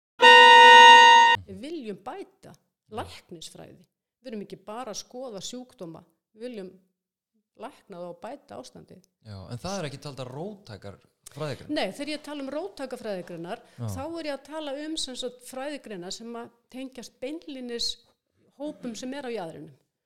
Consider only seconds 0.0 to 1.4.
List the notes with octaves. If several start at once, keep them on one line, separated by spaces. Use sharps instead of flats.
B4 A#5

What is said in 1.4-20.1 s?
Við viljum bæta læknisfræði. Við erum ekki bara að skoða sjúkdóma. Við viljum lækna það og bæta ástandi já, en það er ekki taldar rótækar fræðigrann Nei, þegar ég tala um róttakafræðigreinar þá er ég að tala um fræðigreinar sem að tengjast beinlinis hópum sem er á jæðrinum